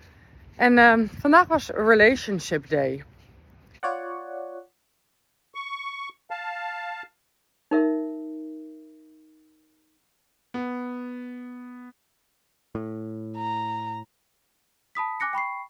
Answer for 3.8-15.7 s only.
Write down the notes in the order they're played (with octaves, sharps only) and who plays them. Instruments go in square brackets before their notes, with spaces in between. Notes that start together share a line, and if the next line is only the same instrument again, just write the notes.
[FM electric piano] F4 C#5 D5 F#5
[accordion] C#6
F5 A5
[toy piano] D#4 A#4 E5
[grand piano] B3
[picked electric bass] A2
[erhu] A#5
[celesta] A5 B5 D#6 B6
G#5 D6 F#6 A#6 C#7
G5 B5 C#6 C7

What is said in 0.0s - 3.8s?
En ehm, vandaag was Relationship Day.